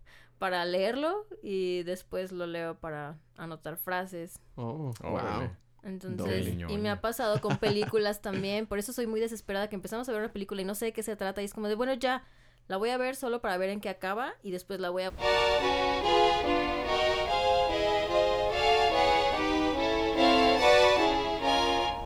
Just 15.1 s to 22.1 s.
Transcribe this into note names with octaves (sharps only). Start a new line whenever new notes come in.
F#4 A#4 D5 F#5 A5
C#4 F#4 B4
F4 G#4 B4
B3 D4 F4
F#4 A#4 D#5 G5
G#4 C5 F5 G#5
E4 G#4 B4 D#5
F4 G#4 C5 D#5
F#4 A4 D5 F5 G#5
B3 E4 G#4 C#5 F#5
D#4 G4 B4
C#4 E4 A4
C4 E4 A4 C#5 F5
F#4 B4 D5 F#5 A5
C#4 E4 G#4
C#4 F4 A#4 D#5 G#5